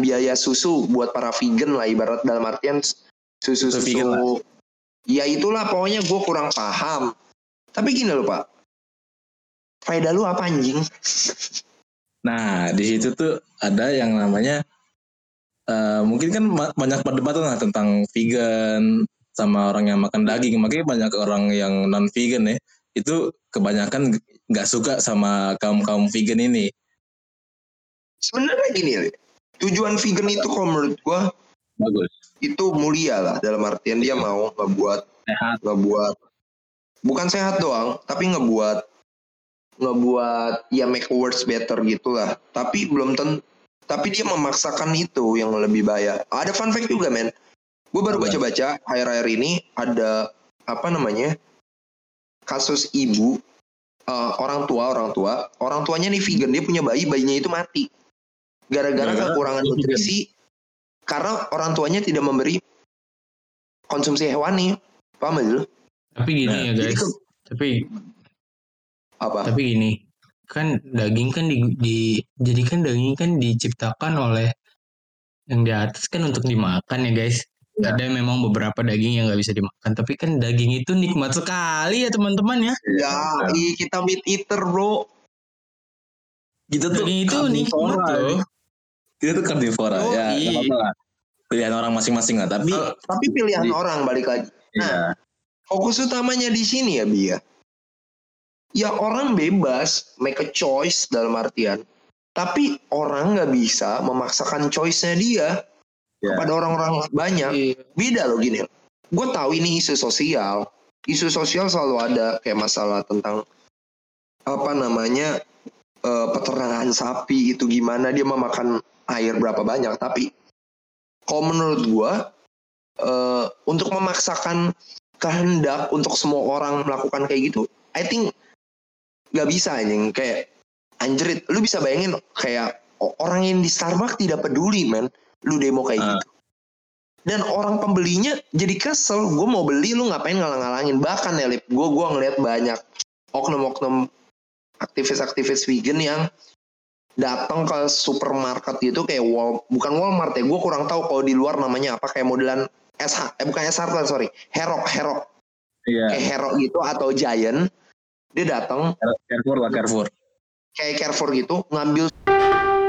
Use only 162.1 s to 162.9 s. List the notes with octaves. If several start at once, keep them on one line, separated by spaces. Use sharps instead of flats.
G4
G4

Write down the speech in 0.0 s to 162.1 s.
biaya susu buat para vegan lah ibarat dalam artian susu Susu susu ya itulah pokoknya gue kurang paham tapi gini loh pak faedah lu apa anjing Nah, di situ tuh ada yang namanya eh, mungkin kan banyak perdebatan lah tentang vegan sama orang yang makan daging. Makanya banyak orang yang non vegan ya. Itu kebanyakan nggak suka sama kaum kaum vegan ini. sebenarnya gini tujuan vegan itu kalau menurut gue bagus itu mulia lah dalam artian dia mau ngebuat sehat. ngebuat bukan sehat doang tapi ngebuat ngebuat ya make words better gitulah tapi belum tentu tapi dia memaksakan itu yang lebih bahaya. Ada fun fact juga men. Gue baru baca-baca akhir-akhir ini ada apa namanya kasus ibu eh, orang tua orang tua. Orang tuanya nih vegan dia punya bayi bayinya itu mati. Gara-gara kekurangan nutrisi karena orang tuanya tidak memberi konsumsi hewani paham gak lu Tapi gini Nah, ya guys. itu- Tapi apa tapi gini kan daging kan di, di jadi kan daging kan diciptakan oleh yang di atas kan untuk dimakan ya guys. Ya. Ada memang beberapa daging yang nggak bisa dimakan, tapi kan daging itu nikmat sekali ya teman-teman ya. ya i- kita meat eater bro kita tuh Daging itu nikmat loh. Kita tuh karnivora Oh, ya iya. pilihan orang masing-masing lah tapi Kalau- tapi pilihan Di- orang balik lagi ya fokus utamanya di sini ya Bia. Ya orang bebas make a choice dalam artian, tapi orang nggak bisa memaksakan choice-nya dia Ya. kepada orang-orang banyak. Iya. Beda loh gini. Gue tahu ini isu sosial. Isu sosial selalu ada kayak masalah tentang apa namanya eh, peternakan sapi itu gimana dia memakan air berapa banyak. Tapi kalau menurut gue eh, untuk memaksakan kehendak untuk semua orang melakukan kayak gitu, I think nggak bisa anjing kayak anjrit. Lu bisa bayangin kayak orang yang di Starbucks tidak peduli men, lu demo kayak Ah. gitu. Dan orang pembelinya jadi kesel, gue mau beli lu ngapain ngalang-ngalangin. Bahkan ya Lip, gue gua ngeliat banyak oknum-oknum aktivis-aktivis vegan yang datang ke supermarket gitu kayak Wal, bukan Walmart ya, gue kurang tahu kalau di luar namanya apa kayak modelan SH, eh bukan SH sorry, Herok, Herok, iya kayak Herok gitu atau Giant, dia datang Carrefour lah Carrefour kayak Carrefour gitu ngambil